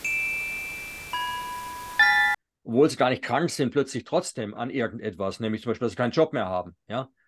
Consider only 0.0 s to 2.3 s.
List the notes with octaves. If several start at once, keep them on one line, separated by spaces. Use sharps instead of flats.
D7 E7
B5 G#6
G#5 F6 A6 B6